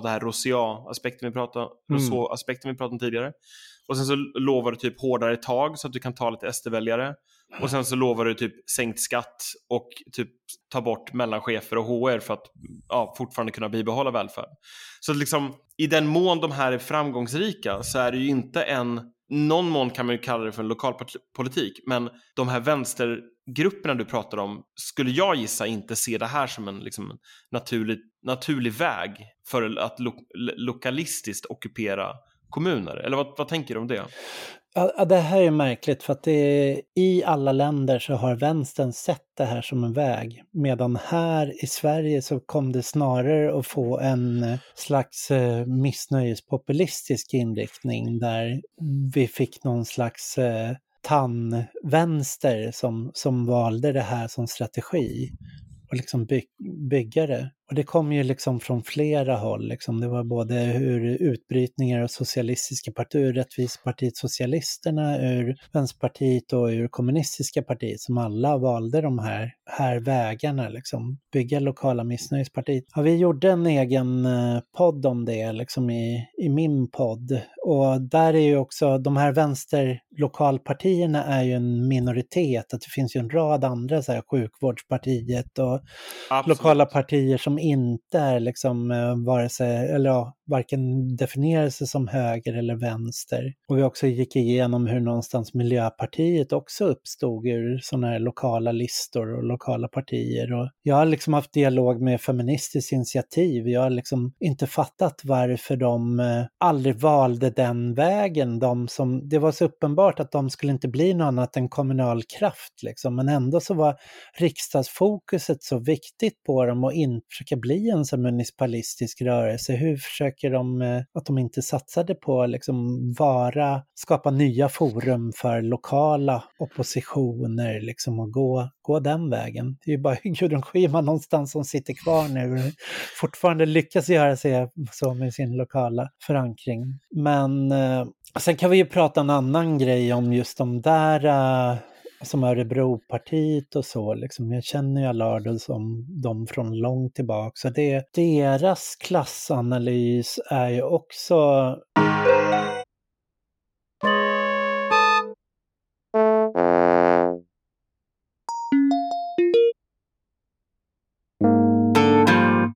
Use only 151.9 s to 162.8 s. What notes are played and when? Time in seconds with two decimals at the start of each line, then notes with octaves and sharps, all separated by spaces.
151.96 G#2 D#3
152.25 B4 C5
152.52 F#5
154.03 G#3 B4 C#5 D#5 C6 A6 F#7
154.91 A4 B4 A5 D#6
156.14 A3
156.56 F2
158.49 A#5
158.72 C#4
158.91 F5
159.11 F5
159.38 F4
159.54 A#4
161.41 G#2 A#3
161.95 D3 A4
162.27 A#2 F3 G3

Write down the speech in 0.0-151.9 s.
det här Rousseau-aspekten vi pratade, Mm. Vi pratade om tidigare. Och sen så lovar du typ hårdare tag så att du kan ta lite SD-väljare. Och sen så lovar du typ sänkt skatt och typ ta bort mellanchefer och HR för att ja, fortfarande kunna bibehålla välfärd. Så liksom, i den mån de här är framgångsrika så är det ju inte en, någon mån kan man ju kalla det för en lokalpolitik, men de här vänstergrupperna du pratar om skulle jag gissa inte se det här som en liksom, naturlig, naturlig väg för att lo, lokalistiskt ockupera kommuner. Eller vad, vad tänker du om det? Ja, det här är märkligt för att det i alla länder så har vänstern sett det här som en väg. Medan här i Sverige så kom det snarare att få en eh, slags eh, missnöjespopulistisk inriktning där vi fick någon slags eh, tandvänster som, som valde det här som strategi och liksom by, byggare. Och det kom ju liksom från flera håll. Liksom. Det var både ur utbrytningar av socialistiska partier, ur Rättvisepartiet Socialisterna, ur Vänsterpartiet och ur Kommunistiska partiet som alla valde de här, här vägarna. Liksom. Bygga lokala missnöjespartiet. Ja, vi gjorde en egen eh, podd om det liksom i, i min podd. Och där är ju också, de här vänsterlokalpartierna är ju en minoritet. Att det finns ju en rad andra, så här, sjukvårdspartiet och Absolut. lokala partier som inte är liksom eh, vare sig, eller ja, varken definierar sig som höger eller vänster. Och vi också gick igenom hur någonstans Miljöpartiet också uppstod ur sådana här lokala listor och lokala partier. Och jag har liksom haft dialog med Feministiskt initiativ. Jag har liksom inte fattat varför de eh, aldrig valde den vägen. De som, det var så uppenbart att de skulle inte bli något annat än kommunal kraft liksom. Men ändå så var riksdagsfokuset så viktigt på dem och inte försöka bli en sån municipalistisk rörelse. Hur försöker de, eh, att de inte satsade på liksom vara, skapa nya forum för lokala oppositioner liksom och gå, gå den vägen. Det är ju bara Gudrun Schyman någonstans som sitter kvar nu och fortfarande lyckas göra sig så med sin lokala förankring. Men eh, sen kan vi ju prata en annan grej om just de där eh, som Örebropartiet och så, liksom. jag känner ju Allard som dem från långt tillbaka. Så det, deras klassanalys är ju också,